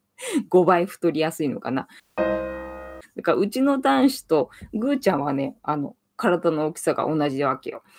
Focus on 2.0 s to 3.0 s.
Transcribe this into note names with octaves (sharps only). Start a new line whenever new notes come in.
C2 C5 D#5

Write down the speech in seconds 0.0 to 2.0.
5倍太りやすいのかな。